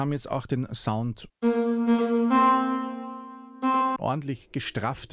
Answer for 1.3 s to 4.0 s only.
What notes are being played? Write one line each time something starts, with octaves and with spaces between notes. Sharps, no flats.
A#3
A#3
C4
C4